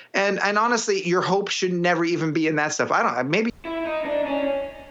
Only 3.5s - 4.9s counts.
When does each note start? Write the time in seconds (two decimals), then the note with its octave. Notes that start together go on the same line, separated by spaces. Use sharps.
3.65 E4
3.86 D#4
4.05 D4
4.26 C#4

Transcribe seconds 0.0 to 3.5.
and and honestly your hope should never even be in that stuff i don't maybe